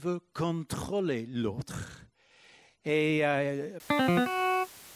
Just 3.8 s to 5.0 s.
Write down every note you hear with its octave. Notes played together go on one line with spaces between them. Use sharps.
D4
C4
F3
B3
F#4